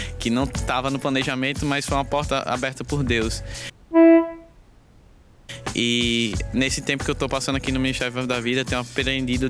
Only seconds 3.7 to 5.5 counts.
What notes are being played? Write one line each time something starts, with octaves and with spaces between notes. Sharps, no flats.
E4